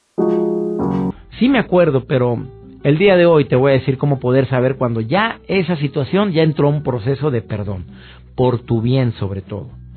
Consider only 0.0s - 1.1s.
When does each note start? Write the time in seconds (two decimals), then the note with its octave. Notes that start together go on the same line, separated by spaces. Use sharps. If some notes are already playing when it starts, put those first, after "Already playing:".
0.18 F3 G#3 D#4 F#4
0.79 D#2 C#3 F#3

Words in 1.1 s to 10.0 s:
Sí me acuerdo, pero el día de hoy te voy a decir cómo poder saber cuando ya esa situación ya entró a un proceso de perdón por tu bien sobre todo.